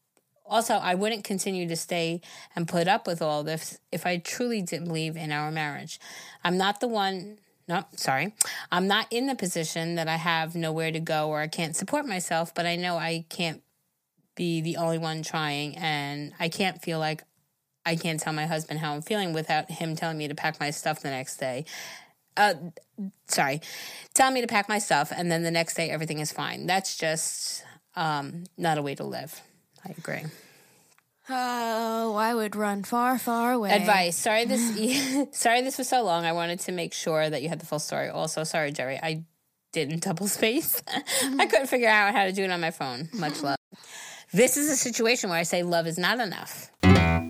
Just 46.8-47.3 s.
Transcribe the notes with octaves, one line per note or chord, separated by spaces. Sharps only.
F#2
C3
E2